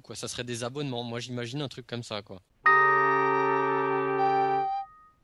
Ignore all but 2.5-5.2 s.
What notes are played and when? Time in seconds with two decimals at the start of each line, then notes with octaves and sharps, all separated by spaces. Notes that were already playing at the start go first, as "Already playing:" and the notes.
2.66 C#3 G4 A4 A#5 D#6 A#6
4.18 G5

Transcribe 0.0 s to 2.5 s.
quoi. Ça serait des abonnements. Moi j'imagine un truc comme ça quoi.